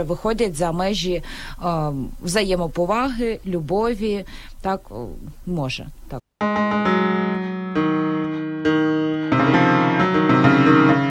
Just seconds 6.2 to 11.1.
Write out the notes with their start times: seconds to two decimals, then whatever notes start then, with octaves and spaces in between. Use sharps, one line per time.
6.41 G#3
6.56 G#3
6.71 G#3
6.85 F#3
7.75 D#3
8.65 D#3
9.32 C3
9.39 C#3
9.47 D#3
9.54 F3
10.00 F#3
10.14 D#3
10.29 C3
10.44 C#3
10.66 D#3
10.89 C#3